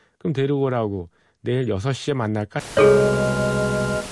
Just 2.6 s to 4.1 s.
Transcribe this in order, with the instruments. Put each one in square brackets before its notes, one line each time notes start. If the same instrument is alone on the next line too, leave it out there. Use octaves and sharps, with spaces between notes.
[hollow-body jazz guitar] C2 F#2 [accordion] B2 G#3 F6 [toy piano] G#4 A4 C#5